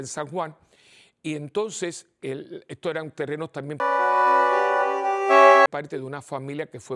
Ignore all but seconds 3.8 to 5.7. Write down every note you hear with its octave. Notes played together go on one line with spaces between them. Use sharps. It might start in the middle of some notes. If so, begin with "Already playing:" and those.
Already playing: C#4 B4 D5
F#4
C#4
G4
G4
G4
C#4 C#5 E5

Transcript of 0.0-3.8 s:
en San Juan y entonces, esto eran terrenos también